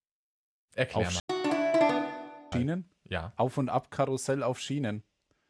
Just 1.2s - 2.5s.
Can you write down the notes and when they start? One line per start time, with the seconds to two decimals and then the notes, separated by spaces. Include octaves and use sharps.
1.29 F#4
1.44 D4
1.51 E4
1.74 E4
1.81 D4
1.89 B3